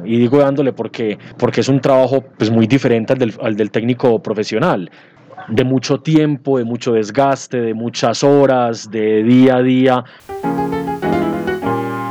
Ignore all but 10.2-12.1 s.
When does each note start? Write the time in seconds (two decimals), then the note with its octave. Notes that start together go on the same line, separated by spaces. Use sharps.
10.29 G4
10.43 C#3 F3 A#3 C#4 G#4
10.58 G#4
10.72 A4
10.87 G#4
11.02 G2 E3 G#3 B3 F#4
11.12 F4
11.22 E4
11.33 F4
11.47 F#4
11.62 A#2 G3 A#3 C#4